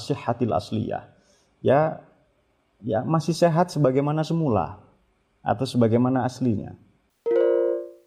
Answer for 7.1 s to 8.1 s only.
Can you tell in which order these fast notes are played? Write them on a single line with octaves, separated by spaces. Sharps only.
A#4 F4 C5 D5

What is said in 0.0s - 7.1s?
sihatil asliyah. Ya, ya masih sehat sebagaimana semula. Atau sebagaimana aslinya.